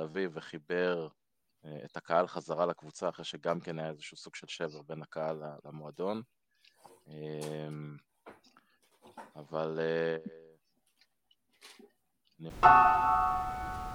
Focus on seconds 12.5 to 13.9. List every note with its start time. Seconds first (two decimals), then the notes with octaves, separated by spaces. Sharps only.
12.63 F#5 A5 C#6 D#6 E6